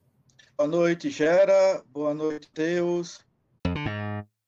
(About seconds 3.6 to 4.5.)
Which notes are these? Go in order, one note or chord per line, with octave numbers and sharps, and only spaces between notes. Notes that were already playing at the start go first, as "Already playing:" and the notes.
F2
D3
G#2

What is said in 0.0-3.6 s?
Boa noite, Gera. Boa noite, Teus.